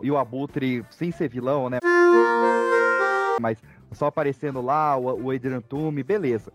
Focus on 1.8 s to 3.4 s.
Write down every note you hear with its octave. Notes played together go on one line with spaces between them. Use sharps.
F4
A#3
C5
A#4
G4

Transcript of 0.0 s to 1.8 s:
E o Abutre, sem ser vilão, né?